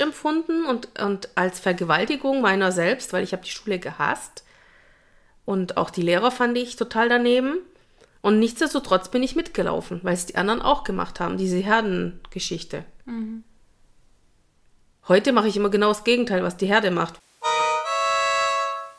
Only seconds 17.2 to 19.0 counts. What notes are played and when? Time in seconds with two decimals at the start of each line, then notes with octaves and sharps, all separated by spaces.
17.44 A#4 B4 D#5
17.85 C#5 E5